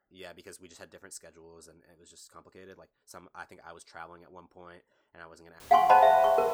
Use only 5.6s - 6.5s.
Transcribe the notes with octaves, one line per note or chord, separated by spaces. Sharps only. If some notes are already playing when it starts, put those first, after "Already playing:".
F5 F#5 G#5 C6 C#6
C5 D#5 F#5 A5 B5 C6
E5
C#6
A#4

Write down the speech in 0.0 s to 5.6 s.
yeah because we just had different schedules and it was just complicated. Like some i think i was traveling at one point and i wasn't going to